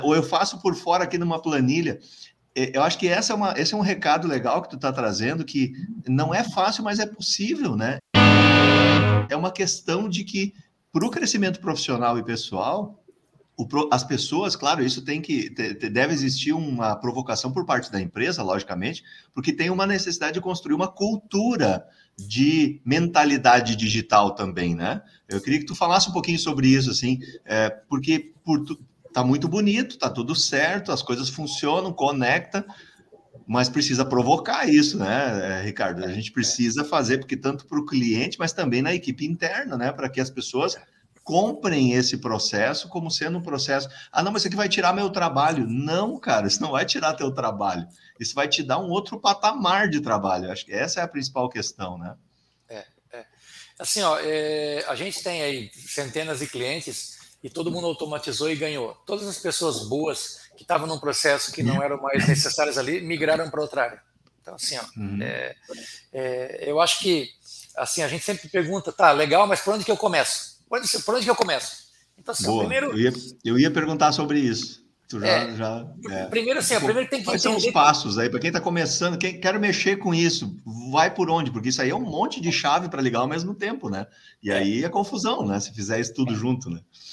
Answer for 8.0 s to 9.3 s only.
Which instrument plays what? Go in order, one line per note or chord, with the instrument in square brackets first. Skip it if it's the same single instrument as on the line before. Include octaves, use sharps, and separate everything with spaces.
[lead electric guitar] E2 D4 [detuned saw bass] G#2 [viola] B3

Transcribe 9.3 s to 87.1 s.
É uma questão de que, para o crescimento profissional e pessoal, as pessoas, claro, isso tem que deve existir uma provocação por parte da empresa, logicamente, porque tem uma necessidade de construir uma cultura de mentalidade digital também, né? Eu queria que tu falasse um pouquinho sobre isso, assim, é, porque por tu, tá muito bonito, tá tudo certo, as coisas funcionam, conecta, mas precisa provocar isso, né, é, Ricardo? A gente precisa fazer, porque tanto para o cliente, mas também na equipe interna, né, para que as pessoas comprem esse processo como sendo um processo. Ah, não, mas isso aqui vai tirar meu trabalho. Não, cara, isso não vai tirar teu trabalho. Isso vai te dar um outro patamar de trabalho. Acho que essa é a principal questão, né? É, é. Assim, ó, é, a gente tem aí centenas de clientes e todo mundo automatizou e ganhou. Todas as pessoas boas que estavam num processo que não eram mais necessárias ali migraram para outra área. Então, assim, ó, uhum. é, é, eu acho que assim a gente sempre pergunta, tá, legal, mas por onde que eu começo? Por onde, por onde que eu começo? Então, assim, Boa. primeiro. Eu ia, eu ia perguntar sobre isso. Tu já, é, já, é. Primeiro, assim, primeiro tem que Quais são os passos aí para quem está começando, quem quer mexer com isso, vai por onde? Porque isso aí é um monte de chave para ligar ao mesmo tempo, né? E é. aí é confusão, né? Se fizer isso tudo junto, né?